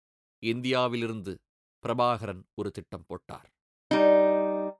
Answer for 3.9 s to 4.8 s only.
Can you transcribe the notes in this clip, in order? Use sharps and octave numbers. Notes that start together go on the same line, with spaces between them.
G3 D#4